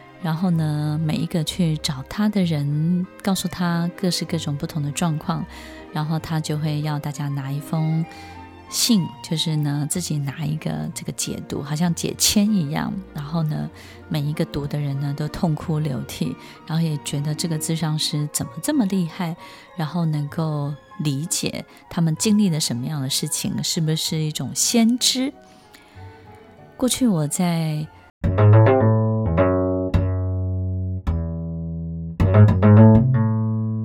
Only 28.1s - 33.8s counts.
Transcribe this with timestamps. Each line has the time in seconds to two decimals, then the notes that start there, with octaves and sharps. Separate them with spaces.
28.24 F#2
28.38 G#2
28.53 A2
28.66 C3
28.80 A2
29.25 E2
29.37 F#2
29.94 F#2
31.07 E2
32.20 F#2
32.34 G#2
32.48 F#2
32.62 G#2
32.76 A2
32.95 C3
33.14 A2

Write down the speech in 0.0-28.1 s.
然后呢，每一个去找他的人，告诉他各式各种不同的状况，然后他就会要大家拿一封。信就是呢，自己拿一个这个解读，好像解签一样。然后呢，每一个读的人呢都痛哭流涕，然后也觉得这个智商师怎么这么厉害，然后能够理解他们经历了什么样的事情，是不是一种先知？过去我在